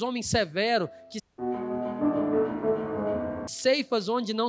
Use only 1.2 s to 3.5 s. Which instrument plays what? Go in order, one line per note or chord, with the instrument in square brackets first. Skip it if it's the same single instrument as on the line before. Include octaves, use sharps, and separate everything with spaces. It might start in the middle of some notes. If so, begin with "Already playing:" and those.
[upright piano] B2 [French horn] F#4
[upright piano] G#3
B2
G#3
[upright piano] A1 [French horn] D4
[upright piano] A2
[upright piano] B1 [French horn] A3
[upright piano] A2
[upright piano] G#1 [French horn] A3
[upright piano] G#2
[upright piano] F#1 [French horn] G#3
[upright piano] E2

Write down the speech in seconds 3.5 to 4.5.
ceifas onde não